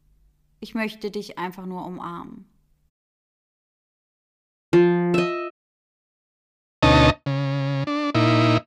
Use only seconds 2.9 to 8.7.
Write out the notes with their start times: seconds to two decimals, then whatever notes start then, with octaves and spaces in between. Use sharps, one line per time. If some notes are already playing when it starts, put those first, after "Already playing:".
4.73 F3
5.14 D#5 E5
6.83 D2 B2 C#4 D#4 D#5 A5
7.26 C#3
7.87 D4
8.15 A#2 D#4 E4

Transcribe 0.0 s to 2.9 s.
Ich möchte dich einfach nur umarmen.